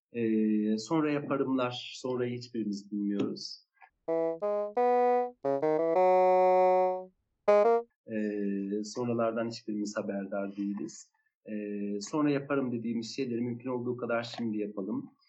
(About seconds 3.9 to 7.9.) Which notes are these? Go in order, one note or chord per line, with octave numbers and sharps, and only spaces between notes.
E3
G#3
B3
C#3
D#3
E3
F#3
G#3
A#3